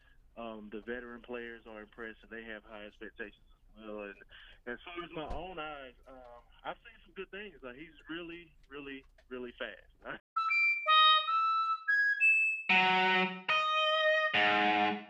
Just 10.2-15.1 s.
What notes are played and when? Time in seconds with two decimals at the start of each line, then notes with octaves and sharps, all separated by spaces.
10.36 E6
10.49 D7
10.86 D#5
11.27 E6
11.88 G#6
12.20 E7
12.70 F#3
13.50 D#5
14.34 G#2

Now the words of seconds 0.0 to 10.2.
Um, the veteran players are impressed, and they have high expectations as well. And as far as my own eyes, um, I've seen some good things. Like he's really, really, really fast.